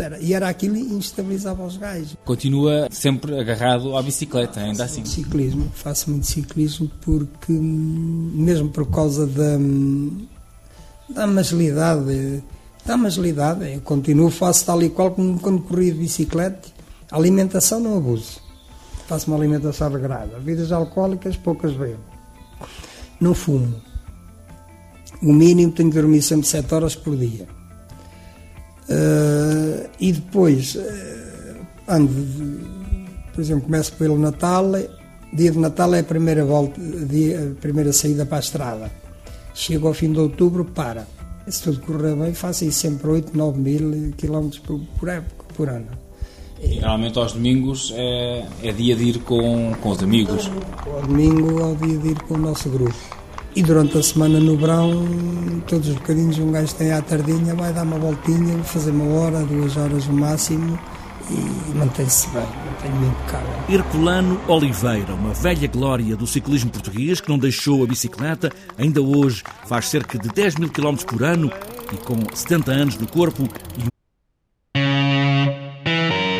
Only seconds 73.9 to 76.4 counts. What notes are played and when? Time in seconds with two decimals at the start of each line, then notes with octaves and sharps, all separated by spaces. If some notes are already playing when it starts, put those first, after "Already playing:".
74.75 C#3
75.86 E3
76.11 F#2 A#4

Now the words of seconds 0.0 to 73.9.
Era, e era aquilo que instabilizava os gajos. Continua sempre agarrado à bicicleta, ainda assim. Ciclismo, faço muito ciclismo porque, hum, mesmo por causa da, hum, da agilidade, da agilidade, eu continuo, faço tal e qual como quando corria de bicicleta. A alimentação não abuso, faço uma alimentação regrada. Bebidas alcoólicas, poucas bebo. Não fumo. O mínimo tenho que dormir sempre 7 horas por dia. Eh, e depois eh, ando de- por exemplo, começo pelo Natal, dia de Natal é a primeira, volta, dia, a primeira saída para a estrada. Chego ao fim de outubro, para. Se tudo correr bem, faço aí sempre 8, 9 mil quilómetros por, por época, por ano. E normalmente aos domingos é, é dia de ir com, com os amigos. Ao domingo, ao dia de ir com o nosso grupo. E durante a semana no verão, todos os bocadinhos, um gajo tem à tardinha, vai dar uma voltinha, fazer uma hora, duas horas no máximo e mantém-se bem, mantém-me impecável. Herculano Oliveira, uma velha glória do ciclismo português que não deixou a bicicleta, ainda hoje faz cerca de 10 mil quilómetros por ano e com 70 anos no corpo e